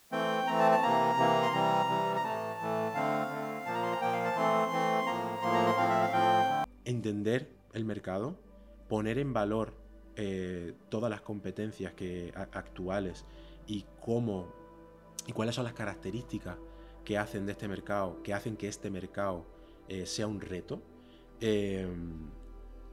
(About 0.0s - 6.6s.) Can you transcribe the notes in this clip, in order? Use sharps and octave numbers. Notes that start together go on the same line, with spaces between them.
E3 A3 C4 G5
E3 A3 C4 A#5
A5
A5
C3 E3 A#3 A#5
C3 E3 A#3
C6
C3 E3 G3 A#5
C3 E3 G3
A#5
A2 E3 A3 A5
A2 E3 A3
D3 A3 C4 F5
D3 A3 C4
A#2 F3 A#3 A5
A#5
C6
A#5
A#2 F3 A#3 G5
F5
A5
E3 A3 C4 C6
E3 A3 C4
A2 F3 A#3 A#5
A2 F3 A#3 C6
A#5
C6
A2 F3 C4 F5
E5
F5
A2 F3 C4 G5
D3 A3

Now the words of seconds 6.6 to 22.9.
entender el mercado, poner en valor eh, todas las competencias que, actuales y cómo y cuáles son las características que hacen de este mercado, que hacen que este mercado eh, sea un reto. Em,